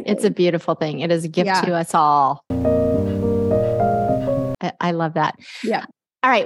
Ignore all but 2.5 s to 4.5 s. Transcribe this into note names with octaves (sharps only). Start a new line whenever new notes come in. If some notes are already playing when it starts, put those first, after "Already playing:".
Already playing: F2 A#2
A#3 D#5
G2
A#3
A#2 D#5
G#3 F5
C3 D#5
C#5
C3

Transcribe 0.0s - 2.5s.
It's a beautiful thing. It is a gift yeah. to us all.